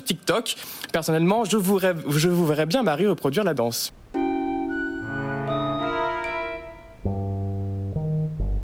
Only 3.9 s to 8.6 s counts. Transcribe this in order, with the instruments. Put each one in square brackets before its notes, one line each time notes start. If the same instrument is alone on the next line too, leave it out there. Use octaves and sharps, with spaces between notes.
[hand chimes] C#4 E4 F#4 [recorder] G5
[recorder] F#6
[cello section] A2 C#3
[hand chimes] D4 E5 [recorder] D#6
[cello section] E4 F4 A#4 [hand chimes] F5 F6
[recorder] E5 [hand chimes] D7
[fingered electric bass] G2
D#3
G1